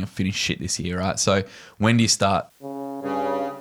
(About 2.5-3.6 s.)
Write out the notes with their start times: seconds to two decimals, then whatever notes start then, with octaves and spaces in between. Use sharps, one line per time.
2.62 C#3
3.02 G2 C#3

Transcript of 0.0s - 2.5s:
to finish shit this year, right? So when do you start?